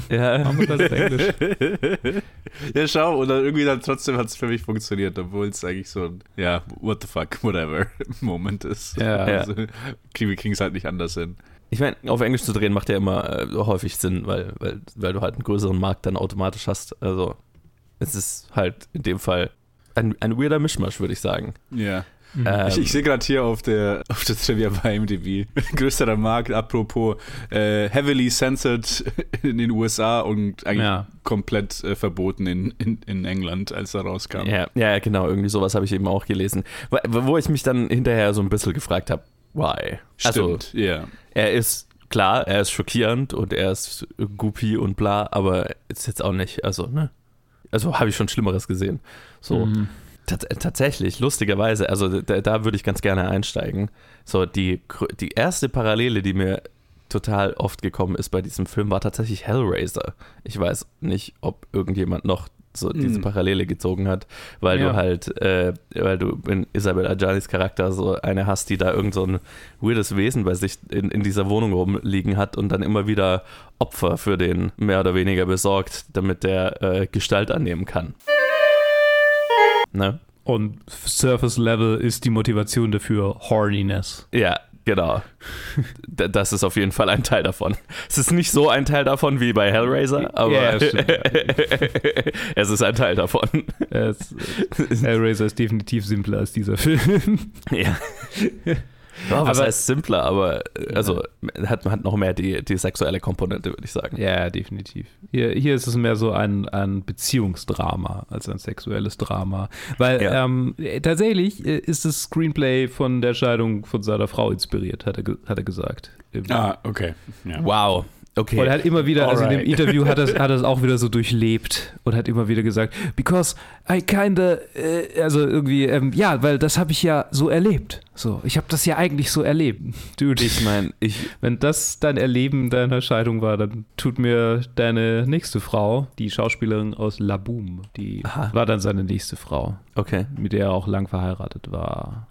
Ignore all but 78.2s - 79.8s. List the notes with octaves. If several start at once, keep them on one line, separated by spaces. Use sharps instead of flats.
D5
C5
D#5
D5
A#4
G#4
A#4